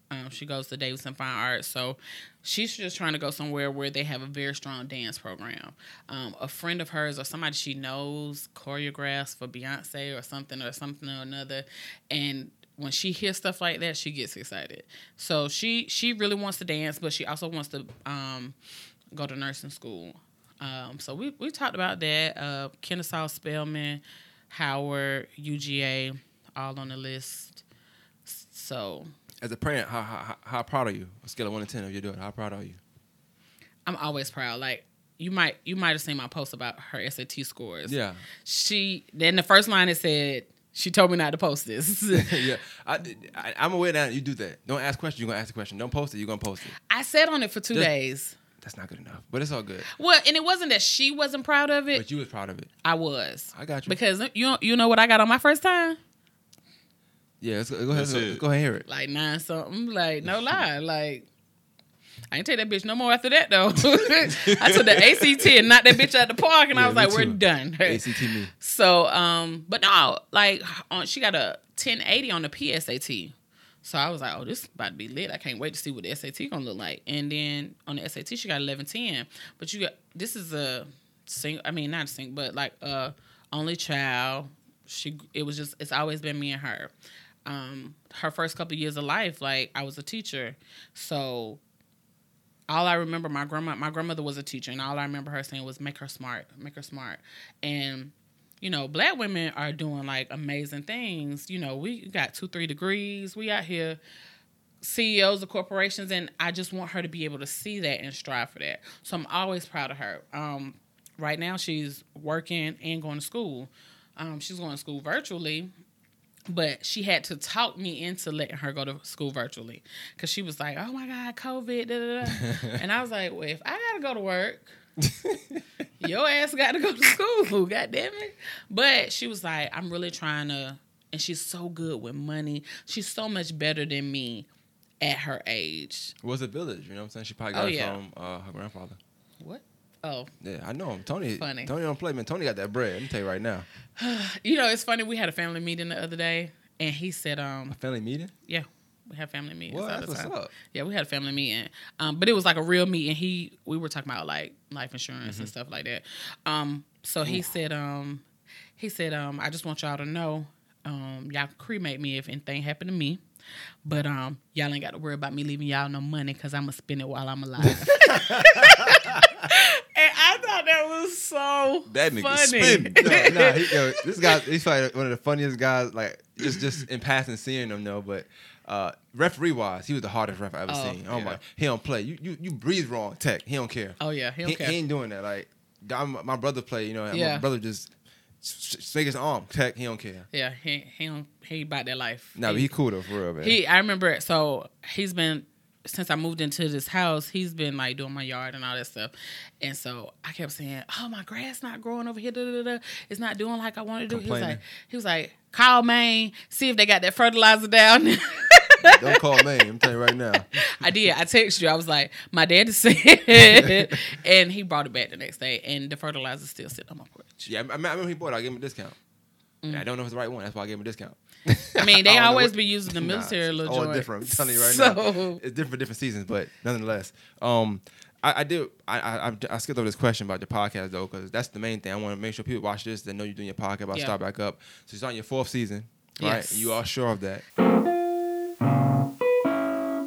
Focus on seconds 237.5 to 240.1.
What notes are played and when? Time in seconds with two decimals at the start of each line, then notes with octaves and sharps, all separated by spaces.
237.58 F#3 A3 A#3 C4 C#4
237.85 F4
238.61 A#2 C#3
239.21 B4
239.45 C#4 E4